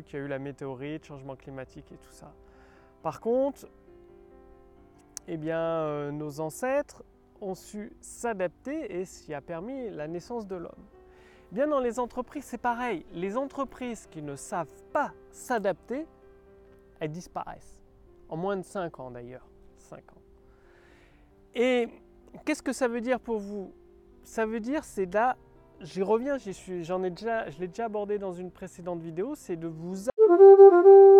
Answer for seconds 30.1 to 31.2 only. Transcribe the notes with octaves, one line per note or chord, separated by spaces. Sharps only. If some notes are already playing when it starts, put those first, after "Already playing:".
A4
F4
G4
G4
F4
G4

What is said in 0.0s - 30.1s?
qu'il y a eu la météorite, changement climatique et tout ça. Par contre, eh bien, euh, nos ancêtres ont su s'adapter et qui a permis la naissance de l'homme. Eh bien dans les entreprises, c'est pareil. Les entreprises qui ne savent pas s'adapter, elles disparaissent. En moins de 5 ans d'ailleurs. 5 ans. Et qu'est-ce que ça veut dire pour vous? Ça veut dire, c'est là, j'y reviens, j'en ai déjà, je l'ai déjà abordé dans une précédente vidéo, c'est de vous